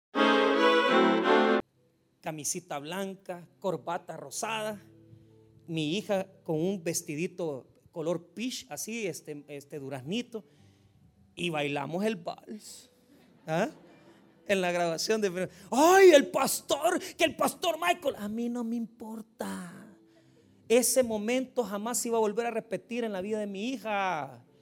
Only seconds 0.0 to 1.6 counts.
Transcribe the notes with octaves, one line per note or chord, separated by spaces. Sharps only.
A3 C#4 D#4 G#4 A#4 C5
E4 B4 C#5
F#3 A3 C4 E4
A3 C4 D4 F4 F#4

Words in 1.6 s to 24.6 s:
camisita blanca, corbata rosada, mi hija con un vestidito color peach, así, este, este duraznito, y bailamos el vals. ¿ah? En la grabación de... ¡Ay, el pastor! Que el pastor Michael. A mí no me importa. Ese momento jamás se iba a volver a repetir en la vida de mi hija.